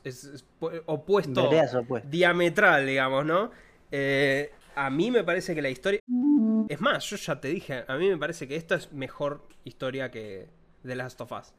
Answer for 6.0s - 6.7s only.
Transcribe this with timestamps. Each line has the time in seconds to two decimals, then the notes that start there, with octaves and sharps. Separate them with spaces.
6.09 B3
6.23 D4
6.38 A3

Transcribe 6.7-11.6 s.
Es más, yo ya te dije, a mí me parece que esta es mejor historia que The Last of Us.